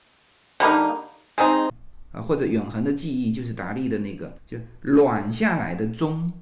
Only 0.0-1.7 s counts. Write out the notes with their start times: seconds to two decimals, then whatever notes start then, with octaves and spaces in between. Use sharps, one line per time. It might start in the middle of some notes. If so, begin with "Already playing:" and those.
0.60 D3 G3 A#3 D#4
1.38 G#3 C4 D#4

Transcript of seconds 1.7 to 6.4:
啊，或者永恒的记忆，就是达利的那个就软下来的钟。